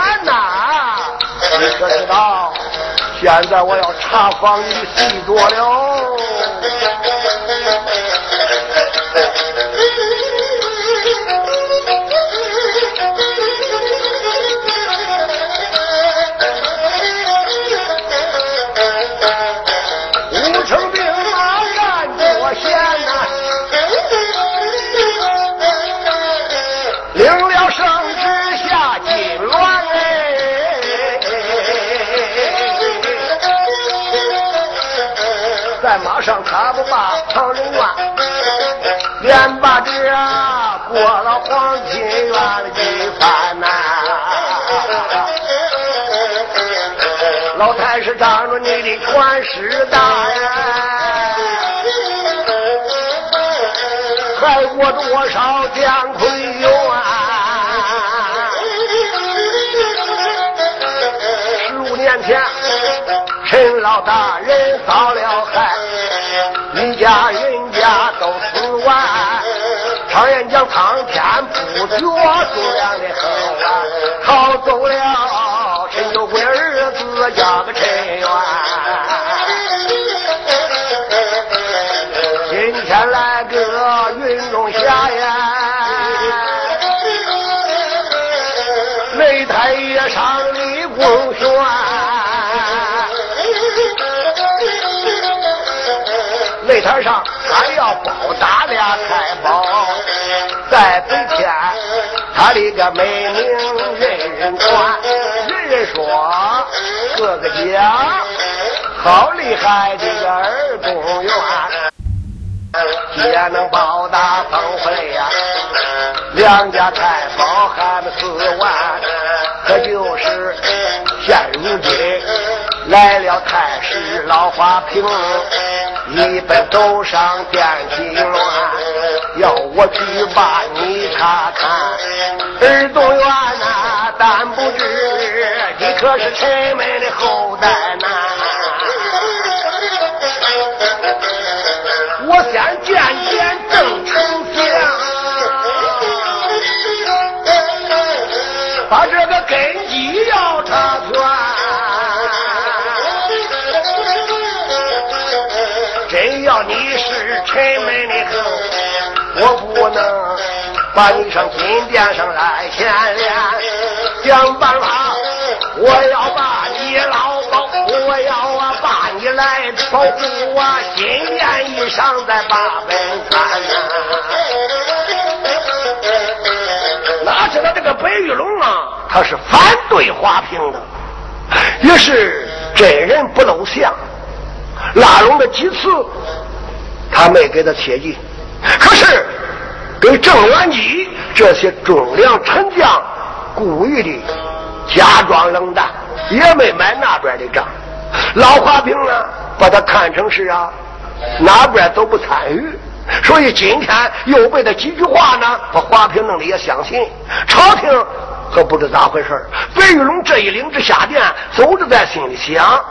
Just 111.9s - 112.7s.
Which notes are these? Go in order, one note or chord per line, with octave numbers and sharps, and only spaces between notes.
G#2
G2
G#2
F2
G2